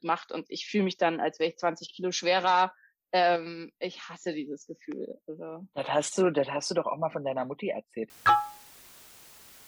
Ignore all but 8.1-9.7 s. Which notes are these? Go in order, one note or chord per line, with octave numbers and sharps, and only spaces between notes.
G#5 D6 E6 G#6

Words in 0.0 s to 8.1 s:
macht und ich fühle mich dann, als wäre ich 20 Kilo schwerer. Ähm, ich hasse dieses Gefühl. Also, das hast du, das hast du doch auch mal von deiner Mutti erzählt.